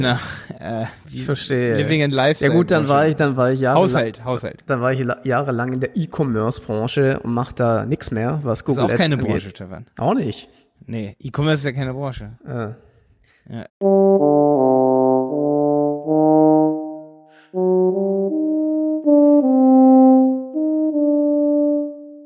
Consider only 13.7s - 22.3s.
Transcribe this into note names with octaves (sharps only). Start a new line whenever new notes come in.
G3
D3
C3
D3
D#3
F#3
G3
D#4
D4
C4
D#4
D4